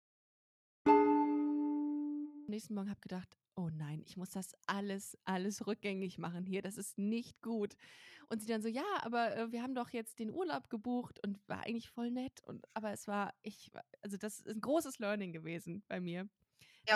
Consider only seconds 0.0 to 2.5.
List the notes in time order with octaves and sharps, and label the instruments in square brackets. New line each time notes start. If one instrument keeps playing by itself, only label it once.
[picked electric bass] D4 [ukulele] G#4 A5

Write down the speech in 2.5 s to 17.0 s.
nächsten Morgen und habe gedacht, oh nein, ich muss das alles, alles rückgängig machen hier. Das ist nicht gut. Und sie dann so, ja, aber äh, wir haben doch jetzt den Urlaub gebucht und war eigentlich voll nett. Und aber es war, ich, also das ist ein großes Learning gewesen bei mir. Ja,